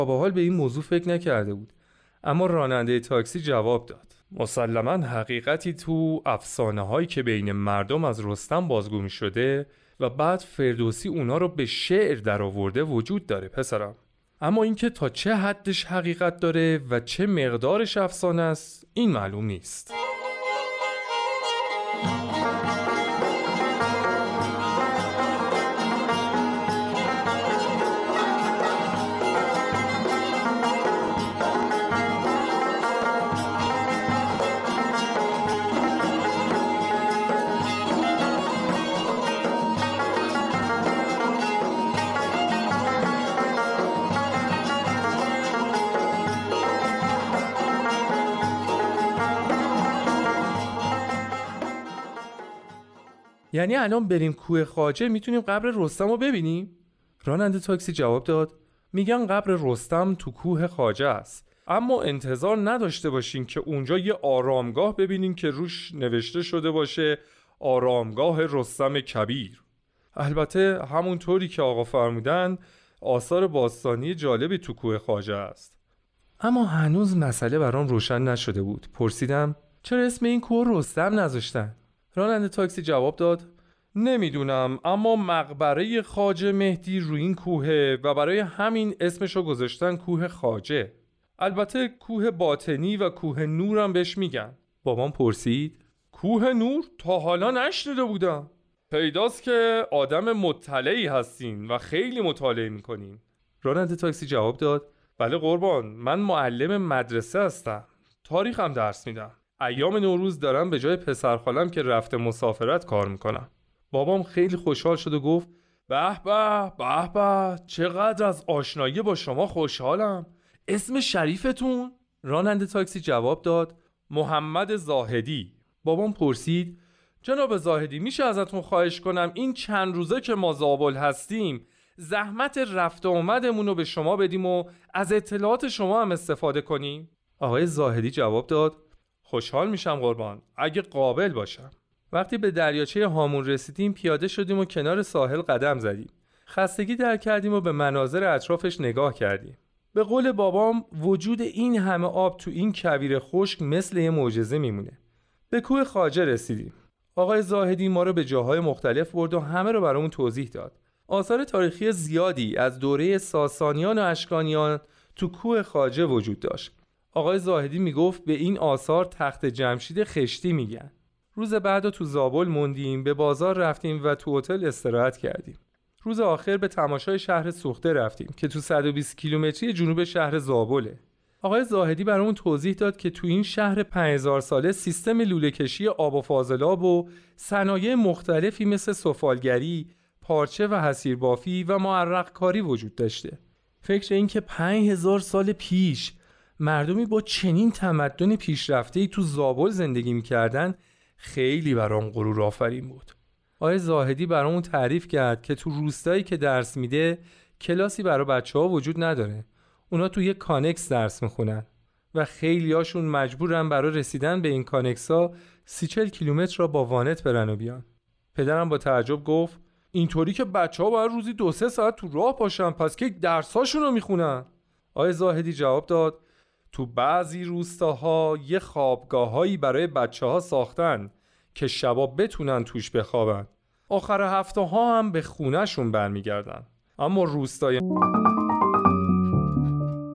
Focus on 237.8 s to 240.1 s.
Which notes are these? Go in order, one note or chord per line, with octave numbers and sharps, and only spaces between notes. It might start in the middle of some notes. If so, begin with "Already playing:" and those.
Already playing: F#3
D#4
C6
D6
A3 D#6
D6
D#4 C6
A#5
G3 C6
D#6
F#2 D6
F#3
D2
D3
D4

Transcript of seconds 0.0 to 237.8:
به حال به این موضوع فکر نکرده بود. اما راننده تاکسی جواب داد. مسلما حقیقتی تو افسانه هایی که بین مردم از رستم بازگو می شده و بعد فردوسی اونا رو به شعر درآورده وجود داره پسرم. اما اینکه تا چه حدش حقیقت داره و چه مقدارش افسانه است این معلوم نیست. یعنی الان بریم کوه خاجه می‌تونیم قبر رستم رو ببینیم؟ راننده تاکسی جواب داد میگن قبر رستم تو کوه خاجه است. اما انتظار نداشته باشین که اونجا یه آرامگاه ببینین که روش نوشته شده باشه آرامگاه رستم کبیر. البته همونطوری که آقا فرمودن آثار باستانی جالبی تو کوه خاجه است. اما هنوز مسئله برام روشن نشده بود. پرسیدم چرا اسم این کوه رستم نذاشتن؟ راننده تاکسی جواب داد نمی‌دونم اما مقبره خاجه مهدی روی این کوهه و برای همین اسمشو گذاشتن کوه خاجه. البته کوه باطنی و کوه نورم بهش میگن. بابام پرسید کوه نور تا حالا نشنیده بودم. پیداست که آدم مطلعی هستین و خیلی مطالعه می‌کنین. راننده تاکسی جواب داد بله قربان من معلم مدرسه هستم. تاریخم درس میدم. ایام نوروز دارم به جای پسرخالم که رفته مسافرت کار می‌کنم بابام خیلی خوشحال شد و گفت به به به به چقدر از آشنایی با شما خوشحالم. اسم شریفتون؟ راننده تاکسی جواب داد محمد زاهدی. بابام پرسید جناب زاهدی میشه ازتون خواهش کنم این چند روزه که ما زابل هستیم زحمت رفت و اومدمون رو به شما بدیم و از اطلاعات شما هم استفاده کنیم؟ آقای زاهدی جواب داد خوشحال میشم قربان. اگه قابل باشم. وقتی به دریاچه هامون رسیدیم پیاده شدیم و کنار ساحل قدم زدیم. خستگی در کردیم و به مناظر اطرافش نگاه کردیم. به قول بابام وجود این همه آب تو این کویر خشک مثل یه معجزه میمونه. به کوه خاجه رسیدیم. آقای زاهدی ما رو به جاهای مختلف برد و همه رو برامون توضیح داد. آثار تاریخی زیادی از دوره ساسانیان و اشکانیان تو کوه خاجه وجود داشت. آقای زاهدی می‌گفت به این آثار تخت جمشید خشتی میگن. روز بعد تو زابل موندیم به بازار رفتیم و تو هتل استراحت کردیم. روز آخر به تماشای شهر سوخته رفتیم که تو 120 کیلومتری جنوب شهر زابله. آقای زاهدی برامون توضیح داد که تو این شهر 5000 ساله سیستم لوله کشی آب و فاضلاب و صنایع مختلفی مثل سفالگری، پارچه و حصیر بافی و معرق کاری وجود داشته. فکر اینکه 5000 سال پیش مردمی با چنین تمدن پیشرفته تو زابل زندگی می‌کردن خیلی برام غرور آفرین بود. آقای زاهدی برامون تعریف کرد که تو روستایی که درس میده کلاسی برای بچه ها وجود نداره. اونا تو یه کانکس درس می‌خونن و خیلیاشون مجبورن برای رسیدن به این کانکس ها سی چل کیلومتر را با وانت برن و بیان. پدرم با تعجب گفت اینطوری که بچه ها باید روزی دو سه ساعت تو راه باشن پس که درساشون رو می‌خونن. آقای زاهدی جواب داد تو بعضی روستاها یه خوابگاههایی برای بچه ها ساختن که شبا بتونن توش بخوابن. آخر هفته ها هم به خونهشون برمیگردن. اما روستای